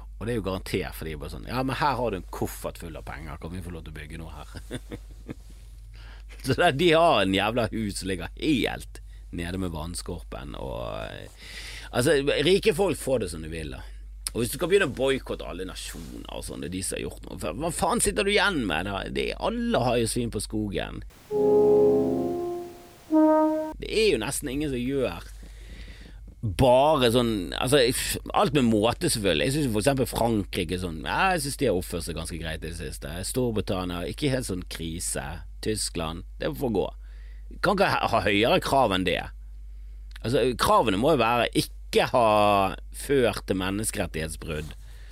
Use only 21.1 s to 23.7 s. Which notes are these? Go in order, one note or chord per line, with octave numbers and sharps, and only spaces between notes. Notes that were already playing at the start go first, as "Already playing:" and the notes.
E2 C3 E3 G3 C4 G#4
F4
D#4